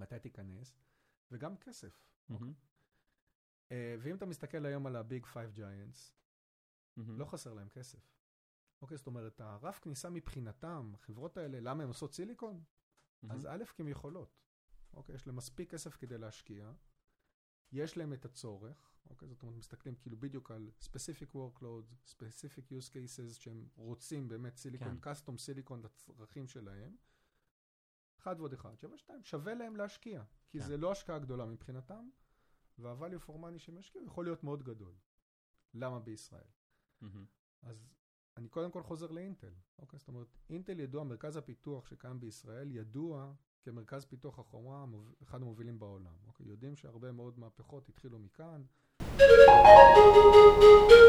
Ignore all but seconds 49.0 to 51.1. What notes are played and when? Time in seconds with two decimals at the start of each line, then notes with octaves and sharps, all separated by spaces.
49.19 C#5
49.29 A#4
49.38 C#5
49.48 G#5
49.65 D#5 G#5
49.76 C#5 A#5
49.95 G#4
50.14 G#4
50.33 G#4
50.61 G#4
50.89 A#4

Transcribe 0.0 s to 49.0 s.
מתי תיכנס? וגם כסף. מהמם. אה, ואם אתה מסתכל היום על Five Giants, מהמם. לא חסר להם כסף. אוקיי, זאת אומרת, הרף כניסה מבחינתם, החברות האלה, למה הן עושות סיליקון? מהמם. אז א', כי הן יכולות. אוקיי, יש להם מספיק כסף כדי להשקיע, יש להם את הצורך, אוקיי, זאת אומרת, מסתכלים כאילו בדיוק על specific workloads, specific use cases שהם רוצים באמת סיליקון, כן. custom סיליקון לצרכים שלהם. אחד ועוד אחד, שווה שתיים, שווה להם להשקיע, כי כן. זה לא השקעה גדולה מבחינתם, וה-value for money שהם ישקיעו יכול להיות מאוד גדול. למה בישראל? מהמם. אז אני קודם כל חוזר לאינטל, אוקיי? זאת אומרת, אינטל ידוע, מרכז הפיתוח שקיים בישראל, ידוע כמרכז פיתוח החומרה, המוב- אחד המובילים בעולם, אוקיי? יודעים שהרבה מאוד מהפכות התחילו מכאן.